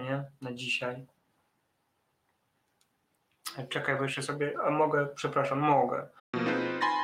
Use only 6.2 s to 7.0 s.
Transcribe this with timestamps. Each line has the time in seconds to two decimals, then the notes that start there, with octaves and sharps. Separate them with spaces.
6.33 B2 F3 A#3
6.46 C4 D#4 F4 G#4 B4 C5
6.81 G#5 B5 C6 A6 A#6